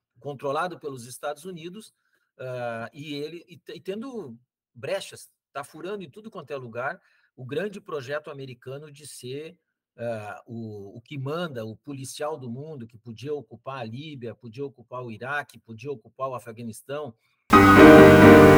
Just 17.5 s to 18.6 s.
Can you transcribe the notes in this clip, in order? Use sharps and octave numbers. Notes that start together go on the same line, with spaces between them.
G2 D#6
D3 G3 A#3 D#4
G2
D3 G3 A#3 D#4